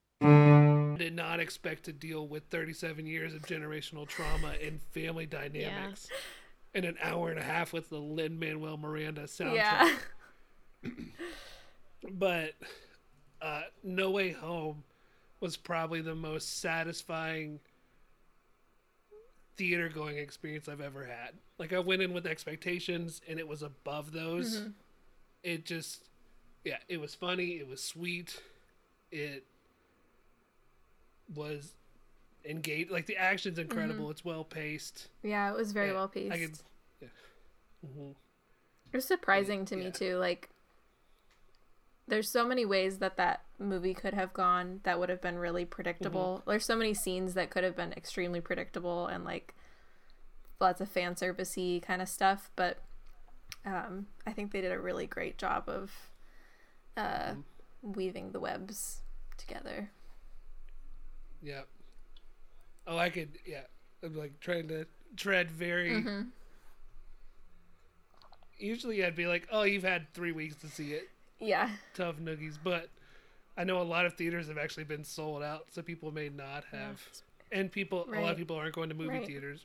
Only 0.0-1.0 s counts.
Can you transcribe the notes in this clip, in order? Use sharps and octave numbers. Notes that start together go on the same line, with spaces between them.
D3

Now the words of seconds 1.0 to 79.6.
did not expect to deal with 37 years of generational trauma and family dynamics in an hour and a half with the Lin Manuel Miranda soundtrack. Yeah. But uh, No Way Home was probably the most satisfying theater going experience I've ever had. Like I went in with expectations and it was above those. Mm-hmm. It just yeah, it was funny, it was sweet. It was engaged like the action's incredible, it's well paced. Yeah, it was very Yeah, well paced. I could yeah. hmm It was surprising to me Yeah. too. Like, there's so many ways that that movie could have gone that would have been really predictable. Mm-hmm. There's so many scenes that could have been extremely predictable and like lots of fan servicey kind of stuff. But um, I think they did a really great job of uh, Mm-hmm. weaving the webs together. Yeah. Oh, I could. Yeah, I'm like trying to tread very. Mm-hmm. Usually, I'd be like, "Oh, you've had three weeks to see it, Yeah. tough noogies." But I know a lot of theaters have actually been sold out, so people may not have. And people, a lot of people aren't going to movie Right. theaters.